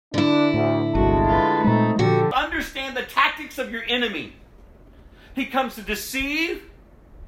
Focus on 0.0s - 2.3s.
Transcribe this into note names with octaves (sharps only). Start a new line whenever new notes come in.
D3 D4 E4
D2 A2
G1 C2 G#3 A3 F#4 A5
F4 B4
A#2 G#3 A3 C4 D#4
A#2 D3 F3 F#4 G4 A4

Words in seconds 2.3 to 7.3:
understand the tactics of your enemy. He comes to deceive.